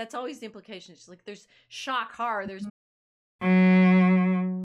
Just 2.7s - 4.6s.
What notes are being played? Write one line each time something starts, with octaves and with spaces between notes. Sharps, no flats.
F#3